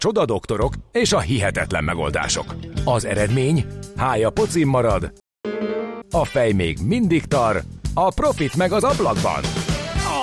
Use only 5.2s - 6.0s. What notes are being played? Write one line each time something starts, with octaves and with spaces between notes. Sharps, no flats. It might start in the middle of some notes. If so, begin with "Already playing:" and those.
G#3
A3
G#3
A3
A#3